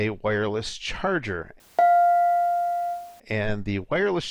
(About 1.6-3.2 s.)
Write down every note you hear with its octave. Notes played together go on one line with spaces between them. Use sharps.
F5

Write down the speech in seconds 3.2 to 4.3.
and the wireless